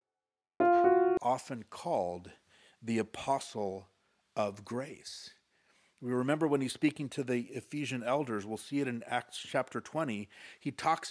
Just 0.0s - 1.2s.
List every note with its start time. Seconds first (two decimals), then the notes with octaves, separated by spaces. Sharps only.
0.60 F4
0.84 F#4